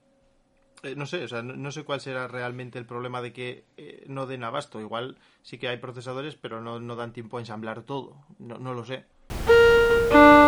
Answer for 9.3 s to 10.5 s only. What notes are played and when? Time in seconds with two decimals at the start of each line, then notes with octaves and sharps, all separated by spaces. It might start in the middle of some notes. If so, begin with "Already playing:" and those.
9.48 A#4
10.12 D4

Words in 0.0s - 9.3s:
eh, no sé, o sea, no, no sé cuál será realmente el problema de que eh, no den abasto. Igual sí que hay procesadores, pero no, no dan tiempo a ensamblar todo. No, no lo sé.